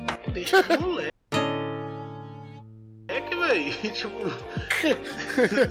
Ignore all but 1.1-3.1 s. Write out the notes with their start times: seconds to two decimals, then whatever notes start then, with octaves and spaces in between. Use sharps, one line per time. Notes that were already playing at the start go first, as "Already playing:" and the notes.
1.32 A2 D3 C#4 D#5